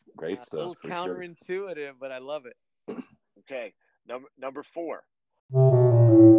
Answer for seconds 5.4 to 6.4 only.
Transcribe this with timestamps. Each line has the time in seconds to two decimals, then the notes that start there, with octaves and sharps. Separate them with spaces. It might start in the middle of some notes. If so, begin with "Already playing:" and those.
5.52 C3
5.71 B2
5.90 A#2
6.09 A2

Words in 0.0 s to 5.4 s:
Great yeah, stuff. A little counterintuitive, sure. but I love it. okay, number number four,